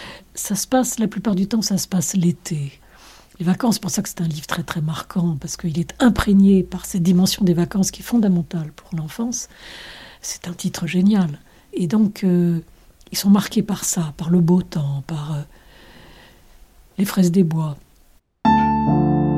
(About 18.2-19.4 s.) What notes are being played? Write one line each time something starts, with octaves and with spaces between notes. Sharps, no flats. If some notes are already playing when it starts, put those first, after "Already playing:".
D2 A5
D3 F3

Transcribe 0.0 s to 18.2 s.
ça se passe, la plupart du temps, ça se passe l'été. Les vacances, c'est pour ça que c'est un livre très très marquant, parce qu'il est imprégné par cette dimension des vacances qui est fondamentale pour l'enfance. C'est un titre génial. Et donc, euh, ils sont marqués par ça, par le beau temps, par euh, les fraises des bois.